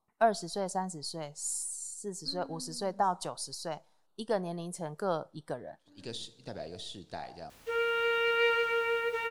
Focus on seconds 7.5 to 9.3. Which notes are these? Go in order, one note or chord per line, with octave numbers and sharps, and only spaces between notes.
A#4
A#4